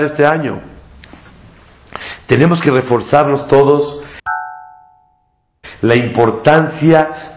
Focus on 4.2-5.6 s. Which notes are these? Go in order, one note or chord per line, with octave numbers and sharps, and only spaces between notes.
F#5 G#5 A5 E6 F#6 G6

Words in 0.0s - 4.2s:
de este año. Tenemos que reforzarnos todos